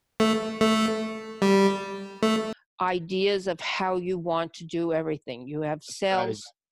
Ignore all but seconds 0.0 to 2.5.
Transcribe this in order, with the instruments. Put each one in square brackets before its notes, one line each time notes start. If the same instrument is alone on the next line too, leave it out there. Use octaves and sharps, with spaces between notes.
[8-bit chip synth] A3
A3
G3
A3